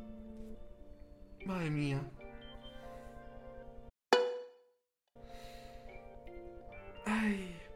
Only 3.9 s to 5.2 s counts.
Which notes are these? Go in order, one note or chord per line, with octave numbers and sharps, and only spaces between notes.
B4